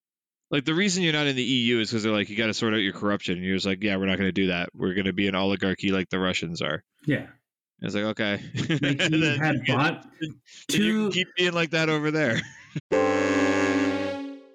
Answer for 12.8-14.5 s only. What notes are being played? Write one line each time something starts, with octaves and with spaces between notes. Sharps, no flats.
G2 C#4 G4 A4 C5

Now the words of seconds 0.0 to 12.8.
Like the reason you're not in the EU is because they're like you got to sort out your corruption. And you're just like, yeah, we're not going to do that. We're going to be an oligarchy like the Russians are. yeah. And it's like okay, Like you then had you bought two keep being like that over there.